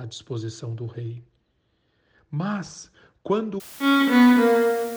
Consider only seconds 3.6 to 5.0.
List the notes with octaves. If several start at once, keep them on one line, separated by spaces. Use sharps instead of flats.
C#4
B3
A#3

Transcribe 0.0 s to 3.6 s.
à disposição do rei. Mas, quando